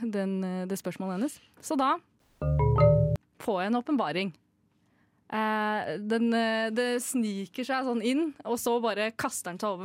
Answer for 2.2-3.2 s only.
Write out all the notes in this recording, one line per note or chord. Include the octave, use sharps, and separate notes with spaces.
D2 D3
A#2
A2 D#3 D5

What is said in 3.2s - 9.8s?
får jeg en åpenbaring. Eh, den, eh, det sniker seg sånn inn, og så bare kaster den seg over